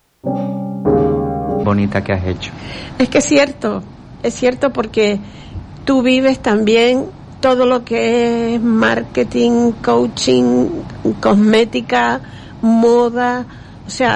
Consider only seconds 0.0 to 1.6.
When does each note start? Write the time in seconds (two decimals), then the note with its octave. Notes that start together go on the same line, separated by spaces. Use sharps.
0.24 C3 G3 C#4
0.85 D#2 C#3 G#3 C#4 G4
1.48 C#3 G3